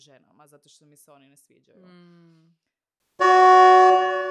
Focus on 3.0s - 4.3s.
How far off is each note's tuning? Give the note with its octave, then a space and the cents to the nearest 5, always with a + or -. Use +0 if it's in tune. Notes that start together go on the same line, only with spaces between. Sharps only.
F#4 +0 D5 -45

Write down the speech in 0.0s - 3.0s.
ženama, zato što mi se oni ne sviđaju. Mm.